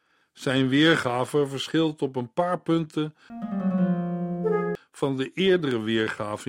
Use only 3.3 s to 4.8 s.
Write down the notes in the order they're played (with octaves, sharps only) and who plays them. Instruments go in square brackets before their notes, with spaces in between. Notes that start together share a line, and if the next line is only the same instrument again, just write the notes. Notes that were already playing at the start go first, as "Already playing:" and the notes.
Already playing: [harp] A#3
G#3
G3
F#3
F#3
F3
[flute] A4
G#4